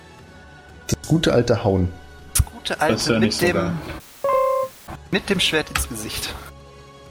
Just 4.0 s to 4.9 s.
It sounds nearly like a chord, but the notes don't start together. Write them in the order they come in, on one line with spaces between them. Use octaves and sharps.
C#5 C6 C5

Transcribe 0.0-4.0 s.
Das gute alte Hauen. Das gute Das alte ja mit, dem,